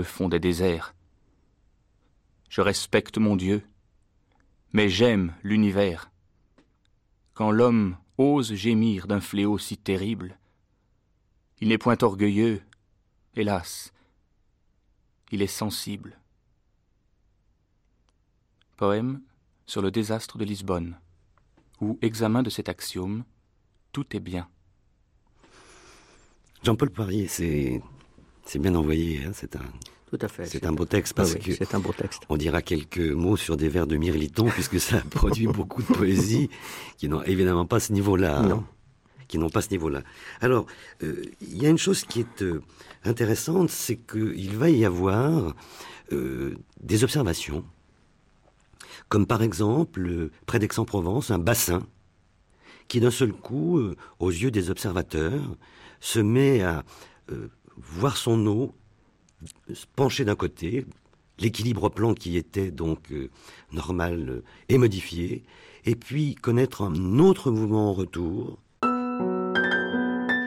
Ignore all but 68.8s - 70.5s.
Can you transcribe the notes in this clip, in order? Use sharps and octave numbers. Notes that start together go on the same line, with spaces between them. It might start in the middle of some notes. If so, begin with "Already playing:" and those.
B3 E6
F#3
B3 G6
A6
G6
B3
A6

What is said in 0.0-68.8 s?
fond des déserts. Je respecte mon Dieu, mais j'aime l'univers. Quand l'homme ose gémir d'un fléau si terrible, il n'est point orgueilleux, hélas, il est sensible. Poème sur le désastre de Lisbonne, ou examen de cet axiome, tout est bien. Jean-Paul Poirier, c'est c'est bien envoyé, hein, c'est un tout à fait. C'est un beau texte parce que c'est un beau texte. On dira quelques mots sur des vers de Mirliton puisque ça produit beaucoup de poésie qui n'ont évidemment pas ce niveau-là. Hein, qui n'ont pas ce niveau-là. Alors, euh, il y a une chose qui est euh, intéressante, c'est qu'il va y avoir euh, des observations, comme par exemple près d'Aix-en-Provence, un bassin qui d'un seul coup, aux yeux des observateurs, se met à euh, voir son eau pencher d'un côté, l'équilibre plan qui était donc euh, normal euh, est modifié, et puis connaître un autre mouvement en retour,